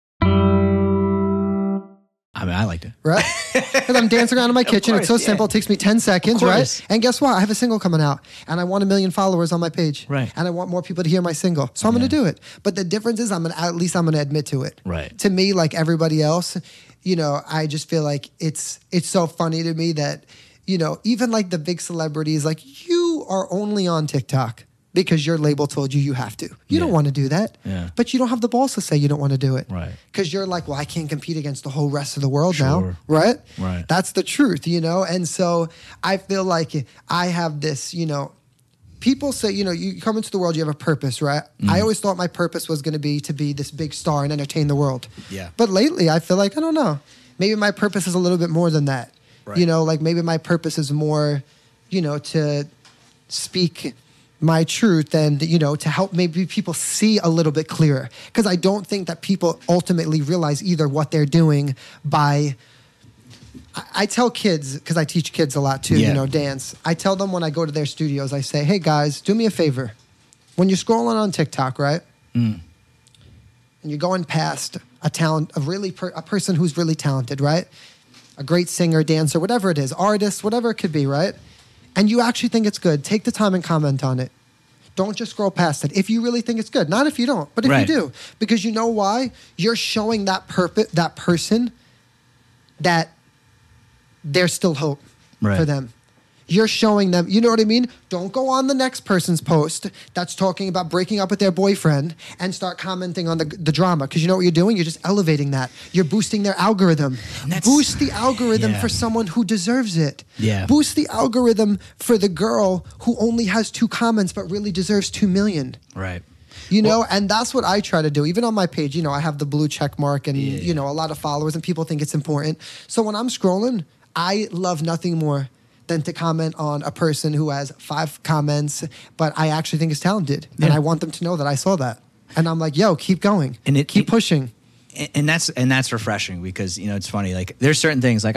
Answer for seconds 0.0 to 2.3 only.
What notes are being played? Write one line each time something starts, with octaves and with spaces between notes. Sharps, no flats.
F#2 G3 E4